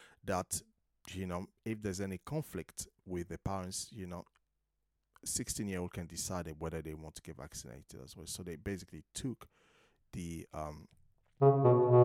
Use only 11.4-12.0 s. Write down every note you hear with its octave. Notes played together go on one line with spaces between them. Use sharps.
C#3
B2
B2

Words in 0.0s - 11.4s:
that, you know, if there's any conflict with the parents, you know, 16 year old can decide whether they want to get vaccinated as well. So they basically took the um